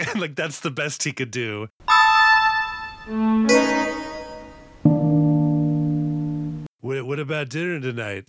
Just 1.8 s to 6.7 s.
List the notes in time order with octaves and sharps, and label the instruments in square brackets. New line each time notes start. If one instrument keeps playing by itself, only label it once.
[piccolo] A5 [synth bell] B5 D#6 E6
[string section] A3
[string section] C#4 D#4 [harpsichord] B4
[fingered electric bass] D#3 A#3 D4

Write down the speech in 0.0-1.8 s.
And like, that's the best he could do.